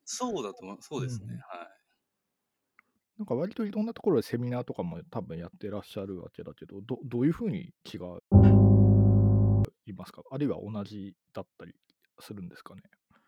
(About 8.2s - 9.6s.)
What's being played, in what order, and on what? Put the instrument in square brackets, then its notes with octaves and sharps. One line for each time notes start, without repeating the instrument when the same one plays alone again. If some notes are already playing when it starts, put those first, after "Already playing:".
[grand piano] G#1 G#2 G3